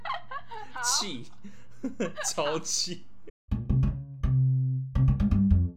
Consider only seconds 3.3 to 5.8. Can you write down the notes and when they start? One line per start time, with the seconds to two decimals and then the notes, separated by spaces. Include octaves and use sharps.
3.51 A#2
3.69 C3
3.83 C3
3.87 C#3
4.23 C3
4.95 C3
5.08 A#2
5.20 G#2
5.31 G2
5.50 F2